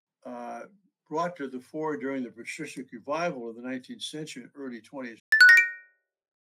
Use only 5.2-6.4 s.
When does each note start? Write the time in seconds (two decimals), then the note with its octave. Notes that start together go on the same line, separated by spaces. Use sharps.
5.32 A6
5.41 F#6
5.49 A#6
5.57 D7